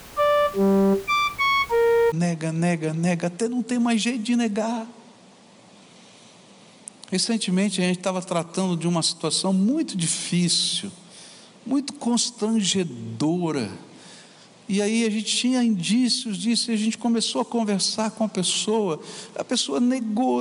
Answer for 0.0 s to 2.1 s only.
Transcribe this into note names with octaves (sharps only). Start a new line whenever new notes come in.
D5
G3
D6
C#6
A#4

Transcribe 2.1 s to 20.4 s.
nega, nega, nega, até não tem mais jeito de negar. Recentemente a gente estava tratando de uma situação muito difícil, muito constrangedora e aí a gente tinha indícios disso, e a gente começou a conversar com a pessoa. A pessoa negou,